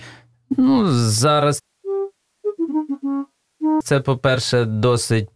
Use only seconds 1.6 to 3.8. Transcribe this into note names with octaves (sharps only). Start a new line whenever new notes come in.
G4
G#4
E4
C#4
D#4
C#4
C#4
D#4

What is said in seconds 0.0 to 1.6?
Ну, зараз